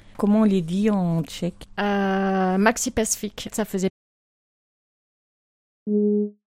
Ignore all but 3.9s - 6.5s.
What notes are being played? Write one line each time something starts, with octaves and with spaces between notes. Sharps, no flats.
G#3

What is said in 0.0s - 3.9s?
Comment on les dit en tchèque? Euh, Maxi Pacifique, ça faisait